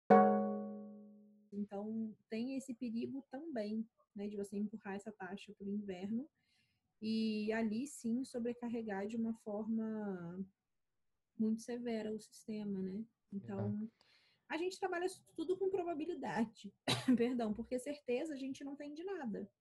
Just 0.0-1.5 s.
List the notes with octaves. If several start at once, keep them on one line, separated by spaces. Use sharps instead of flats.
G#3 A#4 C#5 F#5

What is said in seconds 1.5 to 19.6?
Então, tem esse perigo também, né, de você empurrar essa taxa para o inverno e ali sim sobrecarregar de uma forma muito severa o sistema, né? Então, a gente trabalha tudo com probabilidade, perdão, porque certeza a gente não tem de nada.